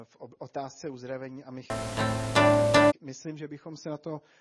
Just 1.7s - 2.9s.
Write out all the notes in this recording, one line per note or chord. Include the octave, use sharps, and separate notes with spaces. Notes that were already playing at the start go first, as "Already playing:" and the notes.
Already playing: A2 A3 C4
A2 A3 C4
A2 G3 C4 D4
A2 G3 D4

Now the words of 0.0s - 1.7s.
v otázce uzdravení a my,